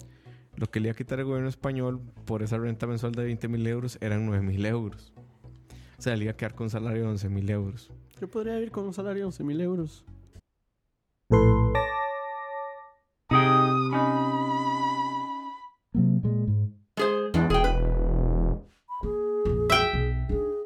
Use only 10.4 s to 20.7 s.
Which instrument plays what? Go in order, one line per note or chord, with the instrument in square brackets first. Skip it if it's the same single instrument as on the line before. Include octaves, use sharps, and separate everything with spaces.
[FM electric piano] A#1 A2 A4 B4 C6
C#5 A5 D6 A#6
[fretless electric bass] C3 [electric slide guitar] D#4 G#4 G5 [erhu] D#6
[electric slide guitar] C#4 D#4 [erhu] B5
[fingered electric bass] C3 F#3 A#3
A#2 G#3
G#2
[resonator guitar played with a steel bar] G#3 G#4 C5
[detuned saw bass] E2 [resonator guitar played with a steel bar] G#3 D4
[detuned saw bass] E1 [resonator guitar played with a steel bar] G#4 G5
[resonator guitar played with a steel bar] B4
[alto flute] B5
[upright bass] A#3 [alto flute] G#4
[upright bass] A#1 F2
[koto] E5 G5
[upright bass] B1
[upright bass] D4 D#4 [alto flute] G#4